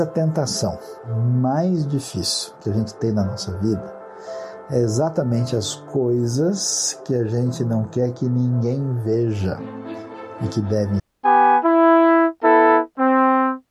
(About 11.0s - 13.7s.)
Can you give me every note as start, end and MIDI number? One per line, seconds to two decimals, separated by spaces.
11.25 11.57 59
11.25 11.57 67
11.25 11.57 80
11.64 12.26 64
12.44 12.80 59
12.44 12.80 64
12.44 12.80 69
12.99 13.54 60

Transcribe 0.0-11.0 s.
a tentação mais difícil que a gente tem na nossa vida é exatamente as coisas que a gente não quer que ninguém veja e que devem